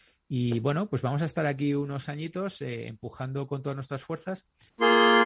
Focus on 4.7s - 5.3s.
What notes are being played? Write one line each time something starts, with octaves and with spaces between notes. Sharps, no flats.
A#3 F4 G#4 C6